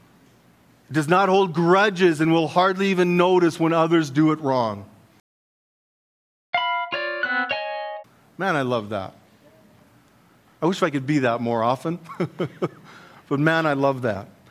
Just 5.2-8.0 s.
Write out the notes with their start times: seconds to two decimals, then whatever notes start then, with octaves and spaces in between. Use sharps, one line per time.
6.54 F5 B5
6.92 F4 C#5 D5
7.23 B3 C4 F#6
7.51 C#5 D#5 G#5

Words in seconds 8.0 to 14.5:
Man, I love that. I wish I could be that more often. but man, I love that.